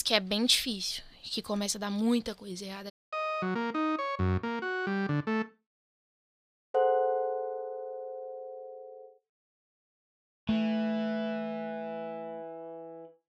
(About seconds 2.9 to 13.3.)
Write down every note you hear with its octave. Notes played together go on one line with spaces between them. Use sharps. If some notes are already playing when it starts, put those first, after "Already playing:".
D#5
F#3
A#3
D#4
C#5
F#2
A#3
F#4
G3
D3
A3
G#4 A4 C5 F#5
E3 A3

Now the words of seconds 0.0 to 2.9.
que é bem difícil. Que começa a dar muita coisa errada.